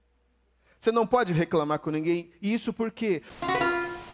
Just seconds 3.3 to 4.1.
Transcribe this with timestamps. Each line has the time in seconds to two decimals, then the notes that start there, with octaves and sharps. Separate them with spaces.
3.42 F4
3.48 F#4
3.55 B4
3.61 F4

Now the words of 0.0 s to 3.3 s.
Você não pode reclamar com ninguém. Isso por quê?